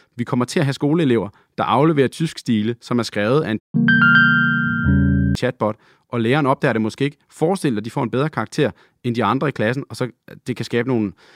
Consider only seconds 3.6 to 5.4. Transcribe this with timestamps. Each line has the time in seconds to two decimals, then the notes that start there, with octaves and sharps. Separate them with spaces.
3.74 C#3 E3 G3 A#3
3.88 G6
4.02 F6
4.15 G6
4.84 E2 C#3 G3 C#4